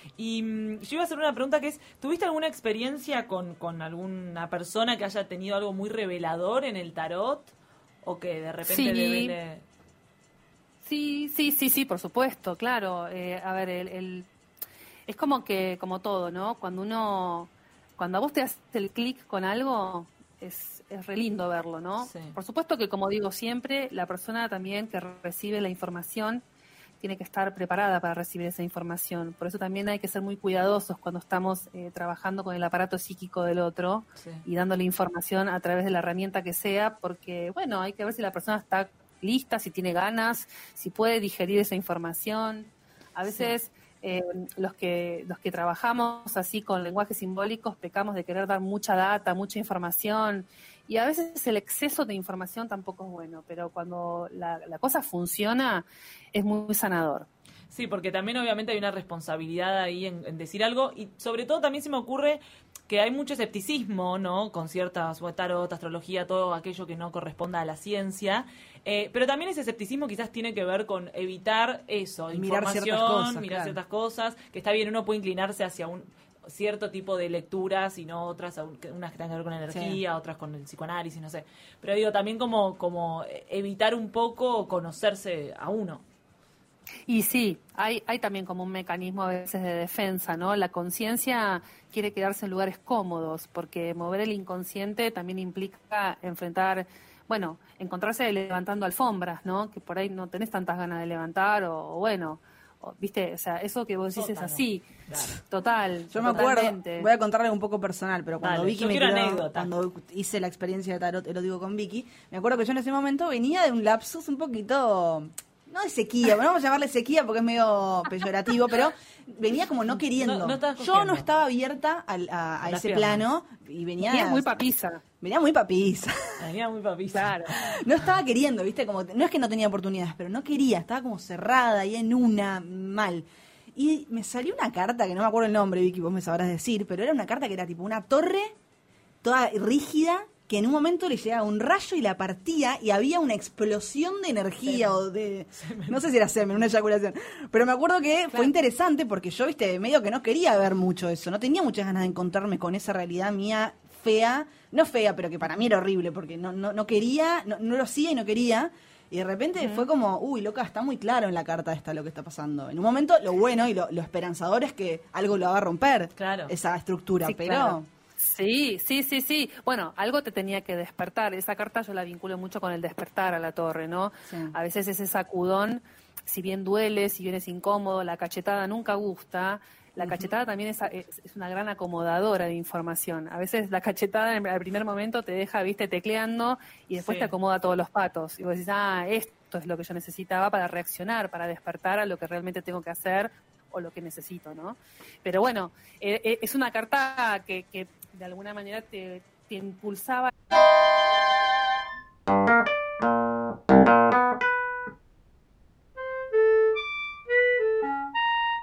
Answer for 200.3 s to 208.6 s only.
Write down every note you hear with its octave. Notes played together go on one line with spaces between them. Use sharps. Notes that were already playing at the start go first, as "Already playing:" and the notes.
E4 D#5 G5 C6 A6
G2
A#3
D5
A#2
C2
A#2
B3
B4
C5
A4
D6
B4
A4
C#4
A#5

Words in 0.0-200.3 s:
Y mm, yo iba a hacer una pregunta que es, ¿tuviste alguna experiencia con, con alguna persona que haya tenido algo muy revelador en el tarot? ¿O que de repente Sí. Sí, sí, sí, sí, por supuesto, claro. Eh, a ver, el, el- es como que, como todo, ¿no? Cuando uno, cuando a vos te hace el clic con algo, es, es re lindo verlo, ¿no? Sí. Por supuesto que, como digo siempre, la persona también que recibe la información tiene que estar preparada para recibir esa información. Por eso también hay que ser muy cuidadosos cuando estamos eh, trabajando con el aparato psíquico del otro Sí. y dándole información a través de la herramienta que sea, porque, bueno, hay que ver si la persona está lista, si tiene ganas, si puede digerir esa información. A veces eh, los que los que trabajamos así con lenguajes simbólicos pecamos de querer dar mucha data, mucha información y a veces el exceso de información tampoco es bueno, pero cuando la, la cosa funciona es muy sanador. Sí, porque también obviamente hay una responsabilidad ahí en, en decir algo y sobre todo también se me ocurre que hay mucho escepticismo, ¿no? Con ciertas, tarot, astrología, todo aquello que no corresponda a la ciencia. Eh, pero también ese escepticismo quizás tiene que ver con evitar eso, Mirar información, ciertas cosas, mirar claro. ciertas cosas, que está bien, uno puede inclinarse hacia un cierto tipo de lecturas y no otras, unas que tengan que ver con la energía, otras con el psicoanálisis, no sé. Pero digo, también como, como evitar un poco conocerse a uno. Y sí, hay, hay también como un mecanismo a veces de defensa, ¿no? La conciencia quiere quedarse en lugares cómodos, porque mover el inconsciente también implica enfrentar, bueno, encontrarse levantando alfombras, ¿no? Que por ahí no tenés tantas ganas de levantar, o, o bueno, o, viste, o sea, eso que vos decís es así, total. Yo me acuerdo, voy a contarle un poco personal, pero cuando Dale, Vicky yo me anécdota. cuando hice la experiencia de tarot erótico con Vicky, me acuerdo que yo en ese momento venía de un lapsus un poquito no de sequía, no vamos a llamarle sequía porque es medio peyorativo, pero venía como no queriendo. No- no estabas yo no estaba abierta al- a, ese piernas. plano y venía Venía muy papisa. Venía muy papisa. Venía muy papisa. Claro. No estaba queriendo, ¿viste? Como no es que no tenía oportunidades, pero no quería, estaba como cerrada y en una mal. Y me salió una carta que no me acuerdo el nombre, Vicky, vos me sabrás decir, pero era una carta que era tipo una torre toda rígida que en un momento le llegaba un rayo y la partía y había una explosión de energía o de no sé si era semen, una eyaculación, pero me acuerdo que fue interesante porque yo, viste, medio que no quería ver mucho eso, no tenía muchas ganas de encontrarme con esa realidad mía fea, no fea, pero que para mí era horrible porque no no, no quería, no, no lo hacía y no quería. Y de repente fue como, uy, loca, está muy claro en la carta esta lo que está pasando. En un momento, lo bueno y lo, lo esperanzador es que algo lo va a romper, Claro. esa estructura, Sí, pero... claro. Sí, sí, sí, sí. Bueno, algo te tenía que despertar. Esa carta yo la vinculo mucho con el despertar a la torre, ¿no? Sí. A veces ese sacudón, si bien duele, si bien es incómodo, la cachetada nunca gusta, La cachetada también es, es, es una gran acomodadora de información. A veces la cachetada en el primer momento te deja, viste, tecleando y después Sí. te acomoda todos los patos. Y vos decís, ah, esto es lo que yo necesitaba para reaccionar, para despertar a lo que realmente tengo que hacer o lo que necesito, ¿no? Pero bueno, eh, eh, es una carta que, que de alguna manera te, te impulsaba